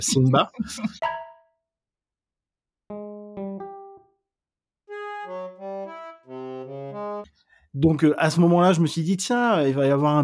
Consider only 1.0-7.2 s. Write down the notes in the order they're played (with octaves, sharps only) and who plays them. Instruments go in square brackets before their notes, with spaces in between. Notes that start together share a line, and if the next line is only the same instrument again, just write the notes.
[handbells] E5 A#5 B5 G#6
[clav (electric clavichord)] G#3
G3
G4
[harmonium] G#4
F#3
G3
E4
C3
C#3
G#3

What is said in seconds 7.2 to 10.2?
Donc euh, à ce moment-là, je me suis dit tiens, il va y avoir un